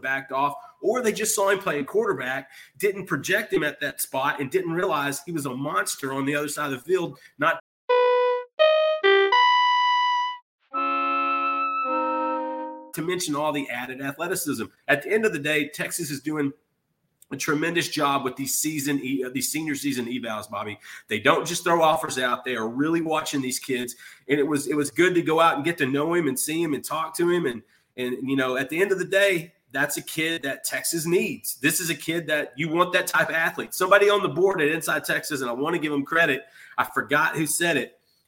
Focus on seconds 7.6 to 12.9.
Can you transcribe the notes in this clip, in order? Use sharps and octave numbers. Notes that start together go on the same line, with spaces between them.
B4
D#5
G4
B5
C#4 F4 E6
C4 D#4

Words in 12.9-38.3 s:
to mention all the added athleticism. At the end of the day, Texas is doing a tremendous job with these season uh, these senior season evals, Bobby. They don't just throw offers out; they are really watching these kids, and it was it was good to go out and get to know him and see him and talk to him, and and you know at the end of the day, that's a kid that Texas needs. This is a kid that you want that type of athlete. Somebody on the board at Inside Texas, and I want to give him credit. I forgot who said it.